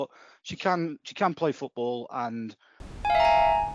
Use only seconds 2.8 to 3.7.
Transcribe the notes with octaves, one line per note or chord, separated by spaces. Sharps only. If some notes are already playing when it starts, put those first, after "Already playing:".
G#5
F5
E5
A#5
G#5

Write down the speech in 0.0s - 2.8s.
But she can she can play football and